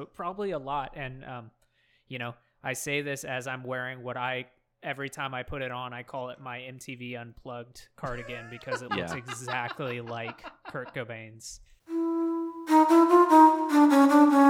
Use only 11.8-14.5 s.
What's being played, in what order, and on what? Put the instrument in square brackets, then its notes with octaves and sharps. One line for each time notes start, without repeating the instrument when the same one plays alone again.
[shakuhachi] E4
D#4
E4
F4
D#4
D4
C#4
D4
C#4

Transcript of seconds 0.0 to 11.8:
probably a lot. And, um, you know, I say this as I'm wearing what I every time I put it on, I call it my MTV Unplugged cardigan because it looks exactly like Kurt Cobain's